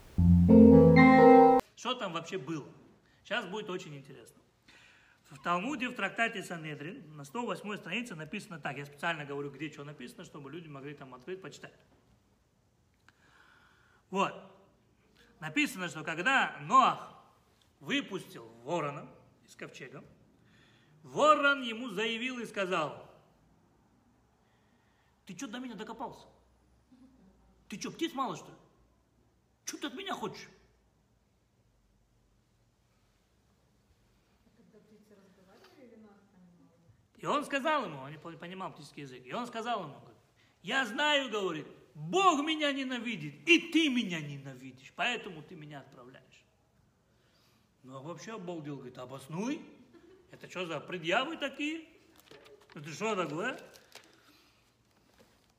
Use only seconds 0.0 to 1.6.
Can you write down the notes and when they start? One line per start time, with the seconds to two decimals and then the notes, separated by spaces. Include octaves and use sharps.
0.18 F2
0.49 A3 C4 A#4
0.69 E3
0.96 C4 C6 A#6 C7
1.19 A#4 B4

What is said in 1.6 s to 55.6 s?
что там вообще было. Сейчас будет очень интересно. В Талмуде, в трактате Санедрин, на 108 странице написано так. Я специально говорю, где что написано, чтобы люди могли там открыть, почитать. Вот. Написано, что когда Ноах выпустил ворона из ковчега, ворон ему заявил и сказал, ты что до меня докопался? Ты что, птиц мало, что ли? Что ты от меня хочешь? И он сказал ему, он не понимал птический язык, и он сказал ему, я знаю, говорит, Бог меня ненавидит, и ты меня ненавидишь, поэтому ты меня отправляешь. Ну, а вообще обалдел, говорит, обоснуй. Это что за предъявы такие? Это что такое?